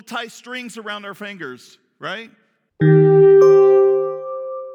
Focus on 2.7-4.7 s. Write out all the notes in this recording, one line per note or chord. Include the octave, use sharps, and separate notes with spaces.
D#3 G4
C5 D6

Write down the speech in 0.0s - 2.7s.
tie strings around our fingers, right?